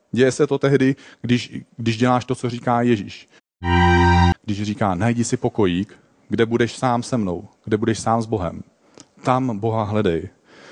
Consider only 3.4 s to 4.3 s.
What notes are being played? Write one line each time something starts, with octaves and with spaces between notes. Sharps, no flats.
F2 G5 A#5 B5